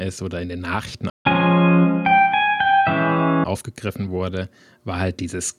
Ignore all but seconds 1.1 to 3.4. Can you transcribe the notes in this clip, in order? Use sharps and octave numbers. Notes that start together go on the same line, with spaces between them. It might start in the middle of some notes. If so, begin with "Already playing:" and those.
F3 G#3 C#4 G#5
G5
G#5
G5
E3 G#3 C#4 E5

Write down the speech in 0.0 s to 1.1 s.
ist oder in den Nachrichten